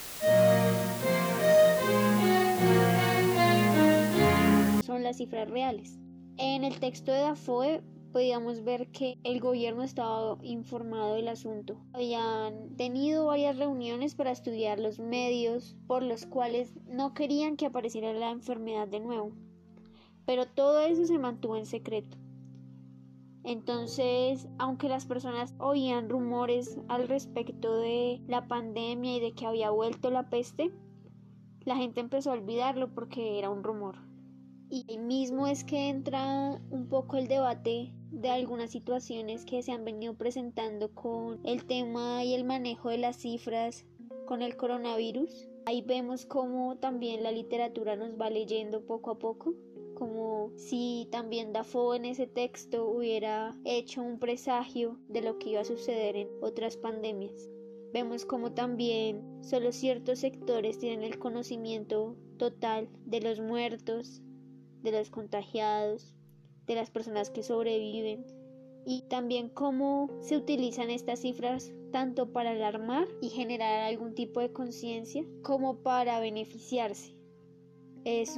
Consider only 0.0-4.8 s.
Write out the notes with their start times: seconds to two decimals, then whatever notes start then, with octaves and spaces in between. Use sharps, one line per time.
0.23 A#2 F#3 A#3 D#5
1.01 C3 F3 A#3 C5
1.40 D#5
1.78 A#2 G#3 C5
2.19 F#4
2.58 A#2 F3 A#3 F#4
2.96 F#4
3.35 A#2 G#3 F4
3.74 D#4
4.13 F2 C#3 G#3 F4